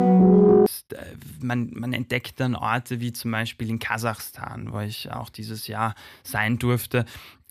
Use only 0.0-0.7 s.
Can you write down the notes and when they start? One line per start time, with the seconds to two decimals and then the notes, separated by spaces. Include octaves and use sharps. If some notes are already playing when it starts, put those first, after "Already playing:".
Already playing: F#3 B3
0.19 G#3 F#4
0.48 F#4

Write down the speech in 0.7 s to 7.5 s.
äh, man, man entdeckt dann Orte wie zum Beispiel in Kasachstan, wo ich auch dieses Jahr sein durfte